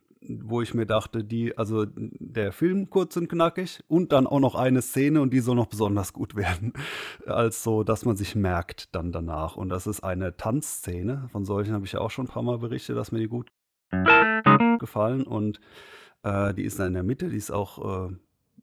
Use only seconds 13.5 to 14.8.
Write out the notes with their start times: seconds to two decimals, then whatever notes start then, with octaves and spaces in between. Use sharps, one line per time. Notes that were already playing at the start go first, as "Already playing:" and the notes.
13.93 F#2
14.06 E4 A#4 A5
14.22 A3
14.46 C#3 F#3 G#3 D#4
14.60 A#3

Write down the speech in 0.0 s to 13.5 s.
wo ich mir dachte, die, also der Film kurz und knackig und dann auch noch eine Szene und die soll noch besonders gut werden, als so, dass man sich merkt dann danach. Und das ist eine Tanzszene. Von solchen habe ich ja auch schon ein paar Mal berichtet, dass mir die gut